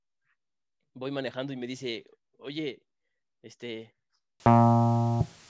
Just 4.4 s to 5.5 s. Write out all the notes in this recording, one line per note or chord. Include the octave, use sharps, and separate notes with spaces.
A#2